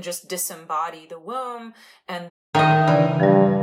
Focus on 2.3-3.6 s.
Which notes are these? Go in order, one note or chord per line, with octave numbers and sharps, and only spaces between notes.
D#3 A#4 D#5 E5 A#5
C#3 E3 D4
G2 F3 G3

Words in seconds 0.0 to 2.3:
just disembody the womb and